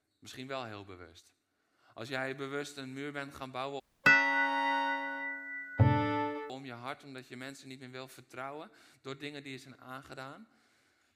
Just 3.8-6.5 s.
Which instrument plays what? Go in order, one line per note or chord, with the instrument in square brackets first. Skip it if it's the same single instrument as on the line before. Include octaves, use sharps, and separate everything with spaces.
[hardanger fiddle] C#4 A#5 [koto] E5 [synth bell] F#6 B6
[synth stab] F#2 A2 C3 [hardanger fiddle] D4 A4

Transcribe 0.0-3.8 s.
misschien wel heel bewust. Als jij bewust een muur bent gaan bouwen